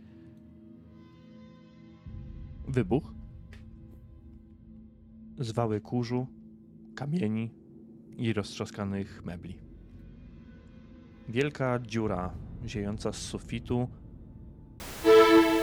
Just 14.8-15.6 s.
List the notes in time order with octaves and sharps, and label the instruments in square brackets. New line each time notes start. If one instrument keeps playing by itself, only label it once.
[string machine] E4 A4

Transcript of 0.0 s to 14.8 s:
Wybuch, zwały kurzu, kamieni i roztrzaskanych mebli. Wielka dziura ziejąca z sufitu